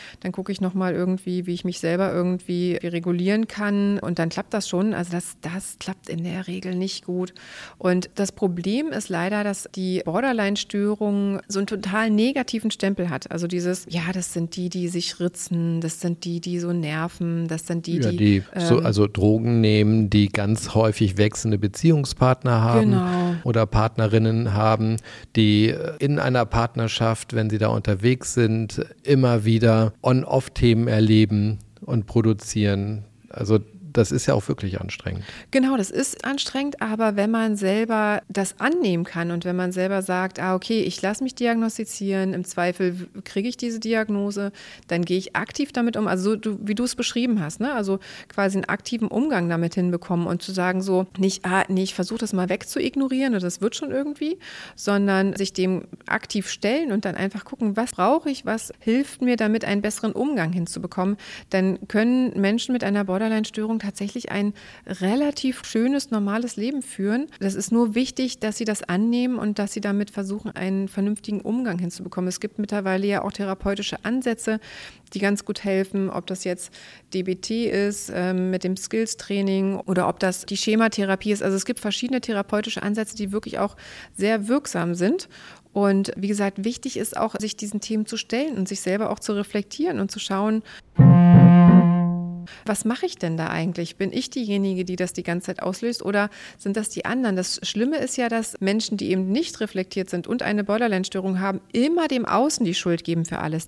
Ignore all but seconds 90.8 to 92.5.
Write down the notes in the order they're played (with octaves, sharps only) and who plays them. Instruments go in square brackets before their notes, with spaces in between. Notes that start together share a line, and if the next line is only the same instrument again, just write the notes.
[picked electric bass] C3 D#3 F#3 C4 [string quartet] F3
[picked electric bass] C3 D#3 F#3 C4
F#3 A#3